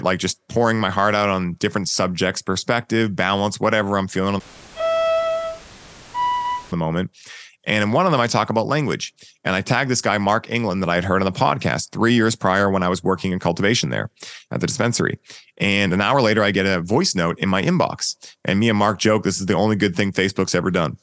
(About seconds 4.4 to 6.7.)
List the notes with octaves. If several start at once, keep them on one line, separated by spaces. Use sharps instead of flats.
E5
B5